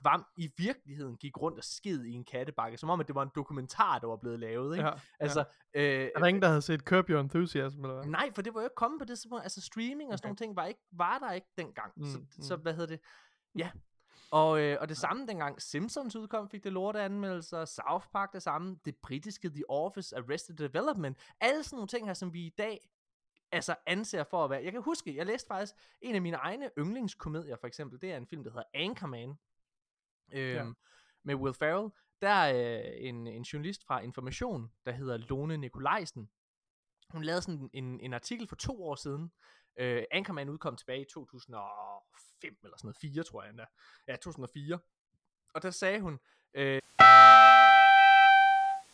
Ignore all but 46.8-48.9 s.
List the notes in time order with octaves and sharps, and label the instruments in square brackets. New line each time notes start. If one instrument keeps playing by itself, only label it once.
[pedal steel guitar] E5 [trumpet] G5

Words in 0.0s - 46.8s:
Vam i virkeligheden gik rundt og skid i en kattebakke, som om, at det var en dokumentar, der var blevet lavet. Ikke? ja. Altså, øh, Er der ingen, der havde set Curb Your Enthusiasm, eller hvad? Nej, for det var jo ikke kommet på det tidspunkt. Altså streaming og sådan Okay. nogle ting var, ikke, var der ikke dengang. Mm, så, Mm, så hvad hedder det? Ja. Og, øh, og det samme dengang Simpsons udkom, fik det lorte anmeldelser. South Park det samme. Det britiske The Office, Arrested Development. Alle sådan nogle ting her, som vi i dag altså anser for at være. Jeg kan huske, jeg læste faktisk en af mine egne yndlingskomedier, for eksempel. Det er en film, der hedder Anchorman. Øhm, Ja. Med Will Ferrell. Der er øh, en, en journalist fra Information, der hedder Lone Nikolajsen. Hun lavede sådan en, en artikel for to år siden. Øh, Anchorman udkom tilbage i 2005 eller sådan noget, 4 tror jeg endda. Ja, 2004. Og der sagde hun, øh,